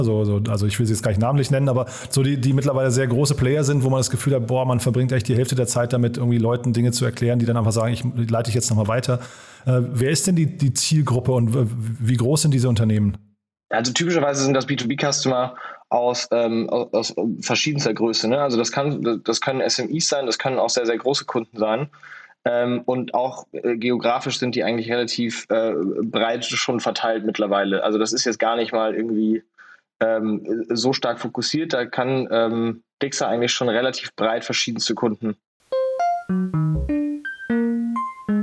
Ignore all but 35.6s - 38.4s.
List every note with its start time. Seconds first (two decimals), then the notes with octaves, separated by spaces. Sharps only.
35.72 C5
35.99 F5
36.29 F#3
36.54 D#3
36.75 C2
36.89 D4
37.25 G6
37.50 A#3
37.96 C6
38.29 G#3